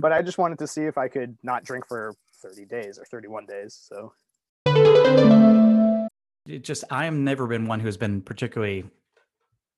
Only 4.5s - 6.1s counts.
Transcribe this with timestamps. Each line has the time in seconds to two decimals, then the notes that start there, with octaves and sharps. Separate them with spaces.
4.66 D3 B4
4.75 A4
4.85 D3 G#4
4.95 B4
5.05 C4 C5
5.17 D5
5.24 A3
5.31 E5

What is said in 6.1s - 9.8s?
it just i have never been one who has been particularly